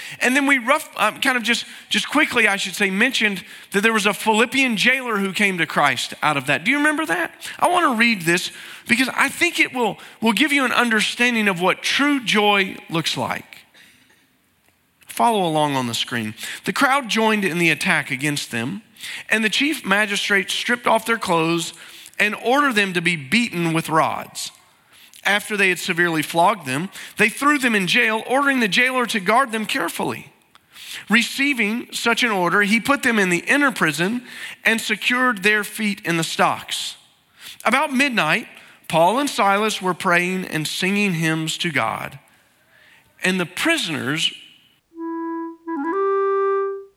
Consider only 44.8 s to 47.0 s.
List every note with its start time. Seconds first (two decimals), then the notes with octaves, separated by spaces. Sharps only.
44.94 E4
45.67 E4
45.76 C#4
45.84 E4
45.92 G4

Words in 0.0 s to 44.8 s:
and then we rough, uh, kind of just just quickly, I should say, mentioned that there was a Philippian jailer who came to Christ out of that. Do you remember that? I want to read this because I think it will will give you an understanding of what true joy looks like. Follow along on the screen. The crowd joined in the attack against them, and the chief magistrate stripped off their clothes and ordered them to be beaten with rods. After they had severely flogged them, they threw them in jail, ordering the jailer to guard them carefully. Receiving such an order, he put them in the inner prison and secured their feet in the stocks. About midnight, Paul and Silas were praying and singing hymns to God, and the prisoners